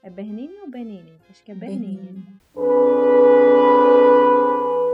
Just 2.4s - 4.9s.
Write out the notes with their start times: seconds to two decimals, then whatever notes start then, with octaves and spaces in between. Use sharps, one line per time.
2.57 F2 D4 G#4 B4